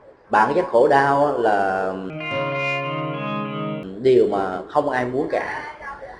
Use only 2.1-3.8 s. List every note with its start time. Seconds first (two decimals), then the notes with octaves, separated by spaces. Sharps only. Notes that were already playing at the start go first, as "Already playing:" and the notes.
Already playing: D#3
2.20 F4
2.31 C#3
2.52 F4
2.83 D#3
3.14 G#3
3.45 D#3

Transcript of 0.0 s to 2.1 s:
Bản chất khổ đau là